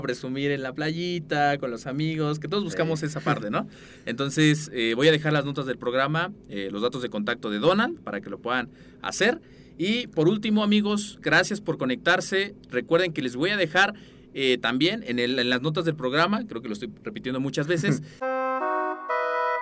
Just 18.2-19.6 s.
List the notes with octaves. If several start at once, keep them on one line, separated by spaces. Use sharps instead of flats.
C4 C5
D#4 F#4
B4 D#5 E5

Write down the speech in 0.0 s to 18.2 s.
presumir en la playita, con los amigos, que todos buscamos esa parte, ¿no? Entonces eh, voy a dejar las notas del programa, los datos de contacto de Donald para que lo puedan hacer. Y por último, amigos, gracias por conectarse. Recuerden que les voy a dejar eh, también en, en, las notas del programa, creo que lo estoy repitiendo muchas veces,